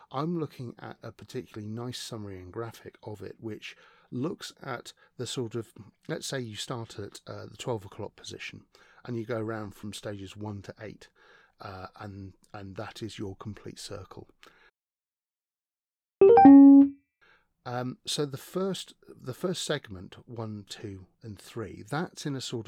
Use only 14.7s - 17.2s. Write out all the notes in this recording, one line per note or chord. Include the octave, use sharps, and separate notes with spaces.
G4
A#4
G5
C#4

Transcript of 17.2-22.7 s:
Um, so the first the first segment one, two, and three that's in a sort